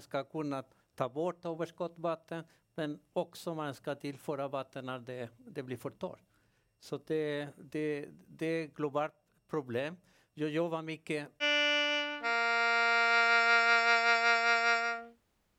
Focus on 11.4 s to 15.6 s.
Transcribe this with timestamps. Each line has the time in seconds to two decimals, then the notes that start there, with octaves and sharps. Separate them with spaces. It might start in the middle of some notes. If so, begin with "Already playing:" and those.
Already playing: D4
12.23 A#3